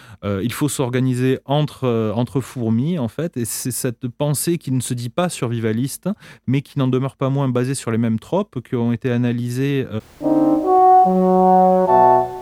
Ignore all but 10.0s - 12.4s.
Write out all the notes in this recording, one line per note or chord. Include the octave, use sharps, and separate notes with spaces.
D3 C4 D4 D#4
F#4
F#3
B2 F#4 E5 A5